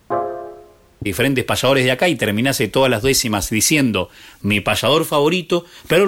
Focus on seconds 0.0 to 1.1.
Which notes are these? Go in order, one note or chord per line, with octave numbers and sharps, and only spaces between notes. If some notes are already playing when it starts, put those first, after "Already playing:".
F4 G#4 C5 D5 E5